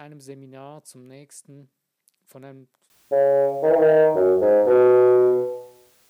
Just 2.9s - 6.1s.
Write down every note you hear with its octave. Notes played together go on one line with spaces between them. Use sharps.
C#3
D#3
E3
D#3
F#2
G#2
B2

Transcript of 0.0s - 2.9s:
einem Seminar zum nächsten, von einem,